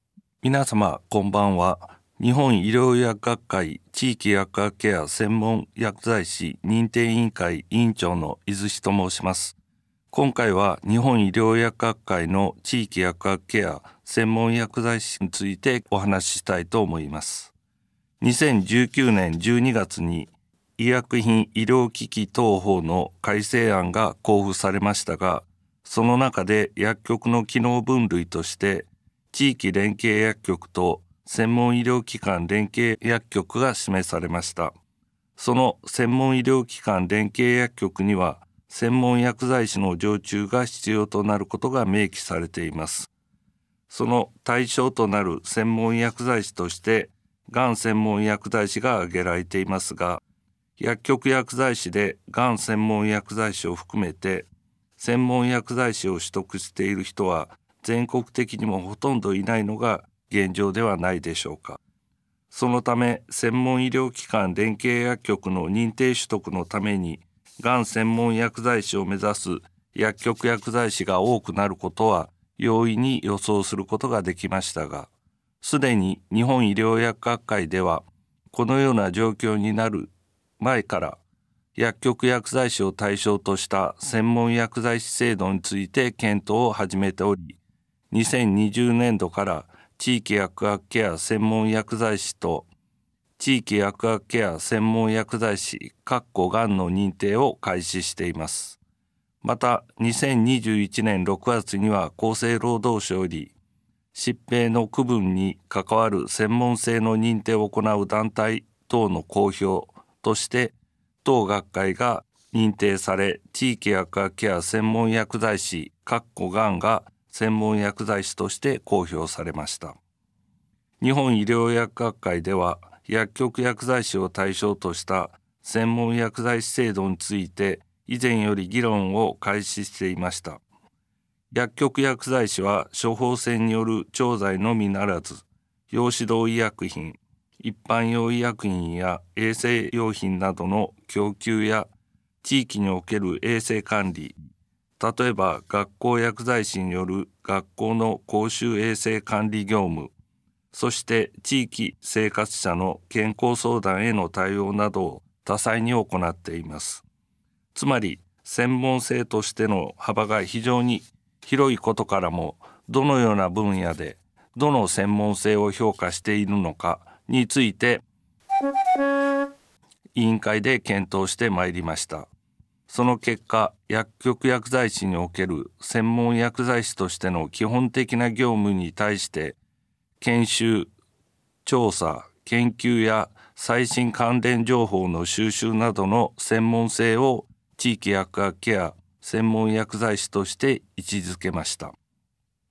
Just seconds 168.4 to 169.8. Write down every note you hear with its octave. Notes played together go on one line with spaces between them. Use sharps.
G5
C#4
G5
F#5
C#4